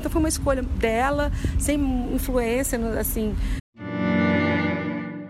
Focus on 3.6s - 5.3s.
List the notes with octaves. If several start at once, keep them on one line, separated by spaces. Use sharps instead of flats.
F#2 A#2 E3 D4